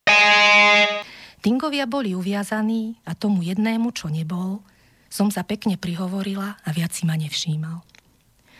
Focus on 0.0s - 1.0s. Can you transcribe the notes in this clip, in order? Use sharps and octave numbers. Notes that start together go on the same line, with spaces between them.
D#5 G#5